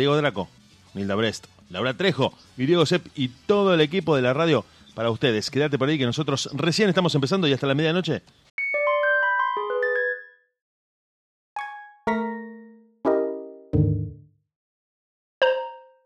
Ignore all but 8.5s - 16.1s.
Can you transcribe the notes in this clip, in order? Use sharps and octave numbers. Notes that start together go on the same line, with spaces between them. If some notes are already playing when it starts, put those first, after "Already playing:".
C#7
D5
C6
G6
B5
C6
G#4
B4
A6
G#6
G#5 C#6 G#6
A3 A#4 A#5 C#6 A#6 B6
C#4 E4 G4 A#4 D#5
D#2 G#2 D3 D#3
C5 A#5